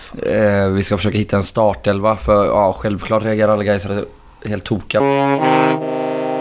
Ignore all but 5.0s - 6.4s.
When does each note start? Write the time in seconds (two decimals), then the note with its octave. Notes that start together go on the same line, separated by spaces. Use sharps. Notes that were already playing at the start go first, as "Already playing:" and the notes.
Already playing: C#3
5.38 C3 D#3
5.77 C3 D#3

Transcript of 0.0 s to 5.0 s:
ja. Vi ska försöka hitta en startelva. För ja, självklart reagerar alla guys helt tokiga.